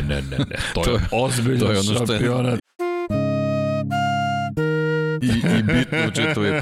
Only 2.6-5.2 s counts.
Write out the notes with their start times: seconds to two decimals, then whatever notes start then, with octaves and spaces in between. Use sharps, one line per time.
2.79 F4
3.10 G#2 C#3 D#5
3.91 F5
4.57 D#3 A#4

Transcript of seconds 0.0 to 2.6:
ne, ne, ne. To, to je ozbiljno to je ono što šampionat.